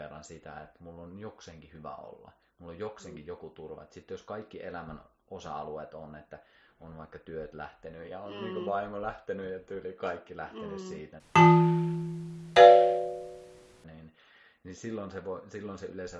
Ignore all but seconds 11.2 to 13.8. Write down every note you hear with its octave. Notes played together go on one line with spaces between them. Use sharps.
E3 F4 G#5 A5
F#4 B4 C#5 D5 F5 G#5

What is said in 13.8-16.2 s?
niin, niin silloin, se voi, silloin se yleensä